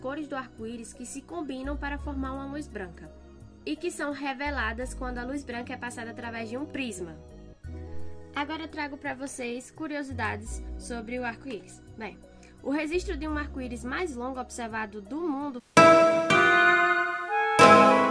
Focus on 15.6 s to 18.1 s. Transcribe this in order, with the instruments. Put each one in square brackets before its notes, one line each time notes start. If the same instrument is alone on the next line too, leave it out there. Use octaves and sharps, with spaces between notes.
[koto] E4
[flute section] F4 D#6 F#6 [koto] G4
[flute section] A4 G#5
[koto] G#3 C4 E4
[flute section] B4 B5 C#6